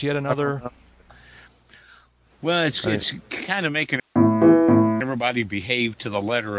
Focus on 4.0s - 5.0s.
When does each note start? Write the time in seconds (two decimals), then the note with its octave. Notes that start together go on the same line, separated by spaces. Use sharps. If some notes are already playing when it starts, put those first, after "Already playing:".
4.16 A2
4.41 E3
4.68 A2